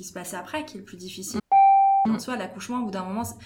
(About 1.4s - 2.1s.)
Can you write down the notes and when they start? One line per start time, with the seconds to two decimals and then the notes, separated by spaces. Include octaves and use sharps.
1.52 G5